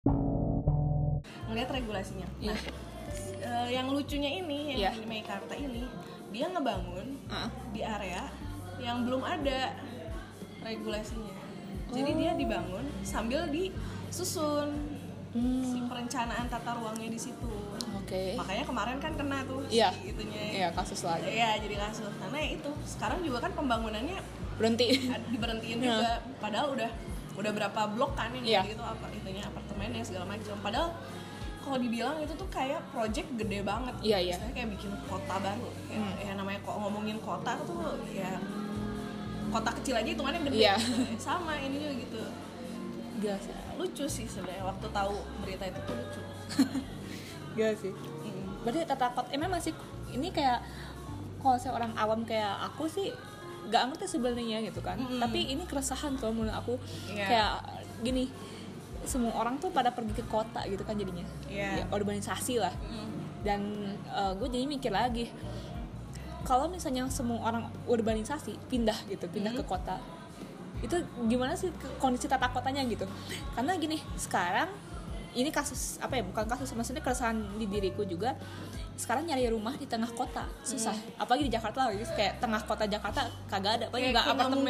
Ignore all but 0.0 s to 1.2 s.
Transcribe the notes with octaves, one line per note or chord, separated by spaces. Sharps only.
E1 A1 C#3 C#4
E1 D3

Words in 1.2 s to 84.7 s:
ngeliat regulasinya nah eh, yang lucunya ini Iya. yang di Meikarta ini dia ngebangun Ah. di area yang belum ada regulasinya jadi Oh. dia dibangun sambil disusun Hmm. si perencanaan tata ruangnya di situ. Oke. Makanya kemarin kan kena tuh Iya. si itunya. Iya kasus lagi. Iya, jadi kasus. Karena itu sekarang juga kan pembangunannya Berhenti. diberhentiin Iya. juga. Padahal udah udah berapa blok kan yang Iya. jadi itu apa itunya apartemennya segala macam. Padahal kalau dibilang itu tuh kayak project gede banget. Iya, iya. Istilahnya kayak bikin kota baru. Kayak ya namanya kok ngomongin kota tuh ya kota kecil aja hitungannya gede gitu. Sama ini juga gitu. Sih. Lucu sih sebenarnya waktu tahu berita itu tuh lucu. Gila sih. Mm. Berarti tata kota emang masih ini kayak kalau saya orang awam kayak aku sih nggak ngerti sebenarnya gitu kan. Mm-mm. Tapi ini keresahan tuh menurut aku Iya. kayak gini semua orang tuh pada pergi ke kota gitu kan jadinya. Iya. Ya, urbanisasi lah. Mm. Dan gue jadi mikir lagi kalau misalnya semua orang urbanisasi pindah gitu pindah ke kota itu gimana sih kondisi tata kotanya gitu? Karena gini sekarang ini kasus apa ya bukan kasus maksudnya keresahan di diriku juga. Sekarang nyari rumah di tengah kota susah. Apalagi di Jakarta lagi kayak tengah kota Jakarta kagak ada paling Kayak juga apartemen.